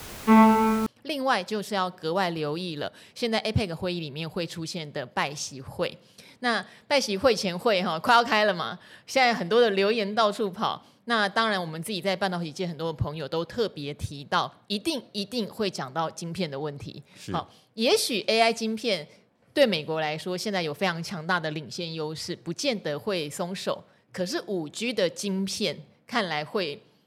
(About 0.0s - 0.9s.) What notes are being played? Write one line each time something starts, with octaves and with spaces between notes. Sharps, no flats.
A3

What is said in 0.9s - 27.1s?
另外就是要格外留意了，现在 APEC 会议里面会出现的拜习会。那拜喜会前会哈快要开了嘛，现在很多的留言到处跑。那当然，我们自己在半导体界很多的朋友都特别提到，一定一定会讲到晶片的问题。好，也许 AI 晶片 对美国来说现在有非常强大的领先优势，不见得会松手。可是五 G 的晶片看来会